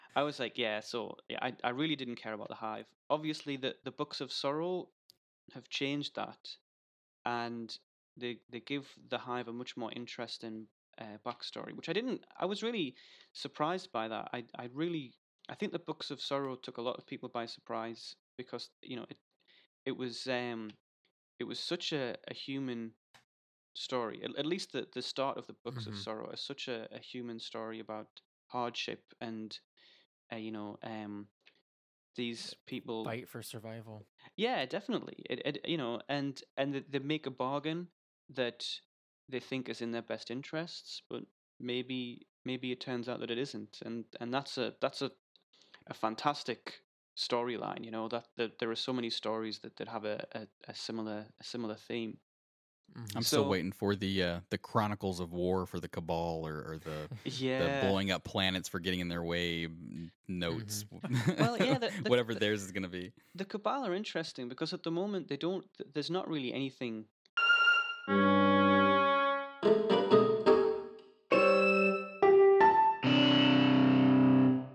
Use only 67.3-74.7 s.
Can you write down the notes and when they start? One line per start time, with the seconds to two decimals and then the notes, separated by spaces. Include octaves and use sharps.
67.37 F6
68.09 G2 C#4
69.63 E3 G#3 A3
69.90 G3 A#3 D4 B4
70.11 B2 D3 G#3 A3 D#5
70.46 D#2 D#4 G4 A4 G#5 C#6
71.32 G3 C5 C#5 E6 E7
72.22 G4
72.61 A5
73.04 C3 D4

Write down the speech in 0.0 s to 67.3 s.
I was like, yeah, so yeah, I, I really didn't care about the hive. Obviously, the, the books of sorrow have changed that, and they they give the hive a much more interesting uh, backstory, which I didn't. I was really surprised by that. I I really I think the books of sorrow took a lot of people by surprise because you know it it was um it was such a, a human story. At, at least the the start of the books of Mhm. sorrow is such a, a human story about hardship and uh, you know um these people Fight for survival. yeah definitely it, it you know and and they make a bargain that they think is in their best interests but maybe maybe it turns out that it isn't and and that's a that's a a fantastic storyline you know that, that there are so many stories that that have a, a, a similar a similar theme Mhm. I'm still waiting for the uh, the Chronicles of War for the Cabal or, or the yeah the blowing up planets for getting in their way mm, notes. Well, yeah, the- the- whatever the- theirs is going to be. the cabal are interesting because at the moment they don't there's not really anything